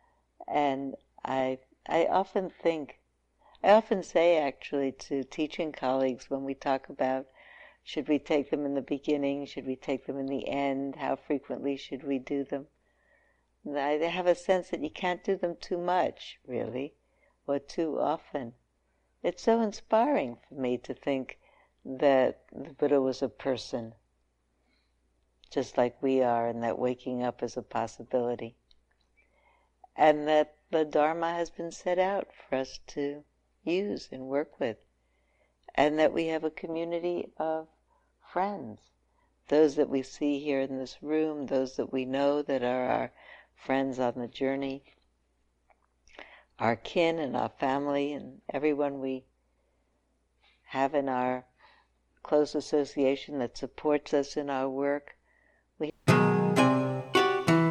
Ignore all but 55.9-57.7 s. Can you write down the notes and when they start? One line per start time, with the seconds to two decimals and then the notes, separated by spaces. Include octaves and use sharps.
56.08 B2 D#3 F#3 G#3
56.56 C3 C4 D5 G#5
57.15 F#4 G4 D5
57.48 E3